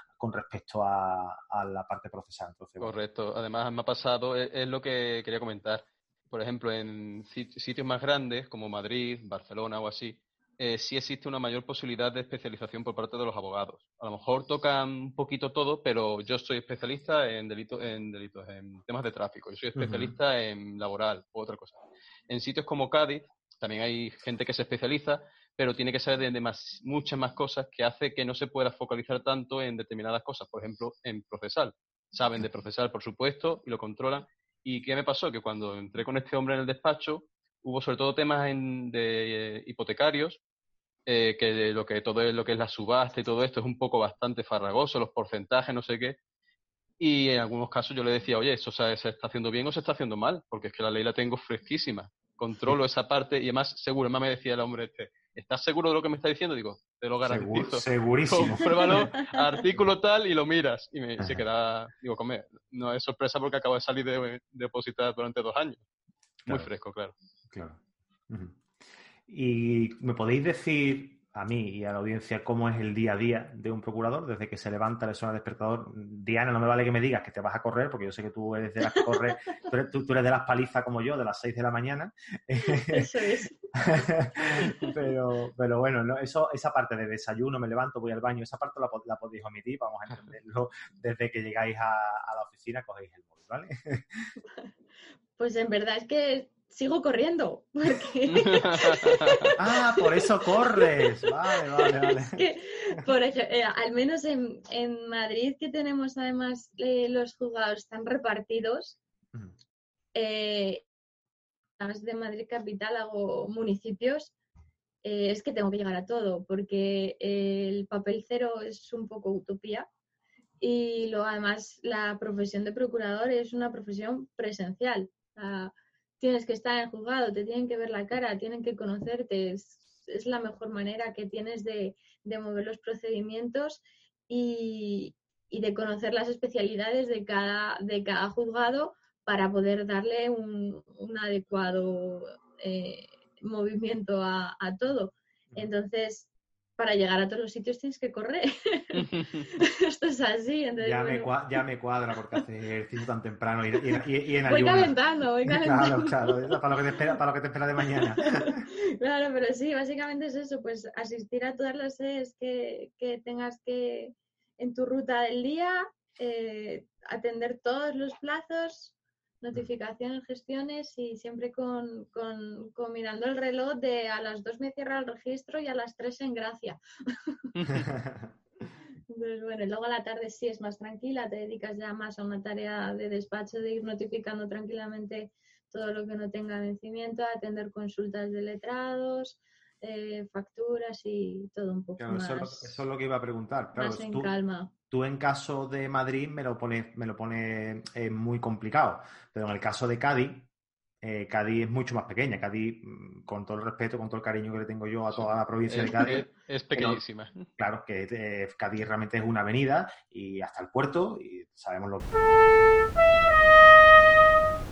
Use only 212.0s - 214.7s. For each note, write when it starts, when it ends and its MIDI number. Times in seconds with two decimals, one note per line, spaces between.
212.12 212.84 69
212.96 213.23 76
213.29 214.59 75